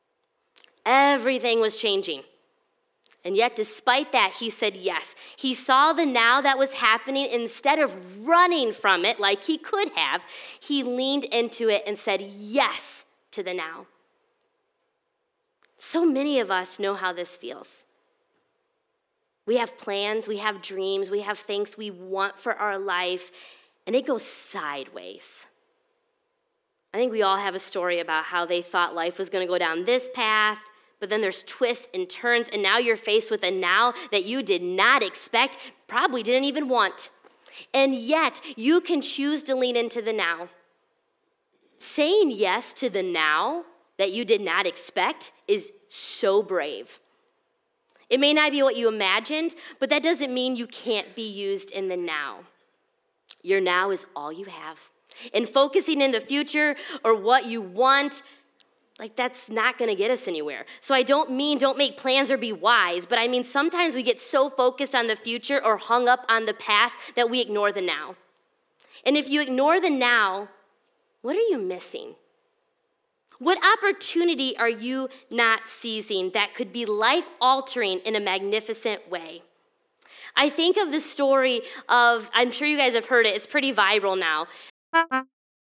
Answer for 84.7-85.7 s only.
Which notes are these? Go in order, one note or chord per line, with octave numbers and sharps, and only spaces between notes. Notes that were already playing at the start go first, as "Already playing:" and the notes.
E4
C4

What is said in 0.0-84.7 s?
Everything was changing. And yet, despite that, he said yes. He saw the now that was happening. Instead of running from it like he could have, he leaned into it and said yes to the now. So many of us know how this feels. We have plans, we have dreams, we have things we want for our life, and it goes sideways. I think we all have a story about how they thought life was going to go down this path, but then there's twists and turns, and now you're faced with a now that you did not expect, probably didn't even want. And yet, you can choose to lean into the now. Saying yes to the now that you did not expect is so brave. It may not be what you imagined, but that doesn't mean you can't be used in the now. Your now is all you have. And focusing in the future or what you want like, that's not gonna get us anywhere. So, I don't mean don't make plans or be wise, but I mean sometimes we get so focused on the future or hung up on the past that we ignore the now. And if you ignore the now, what are you missing? What opportunity are you not seizing that could be life altering in a magnificent way? I think of the story of, I'm sure you guys have heard it, it's pretty viral now,